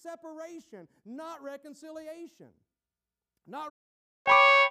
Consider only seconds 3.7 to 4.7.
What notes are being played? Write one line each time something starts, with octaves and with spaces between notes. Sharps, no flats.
C#5 G5 B5 D6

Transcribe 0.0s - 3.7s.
separation, not reconciliation not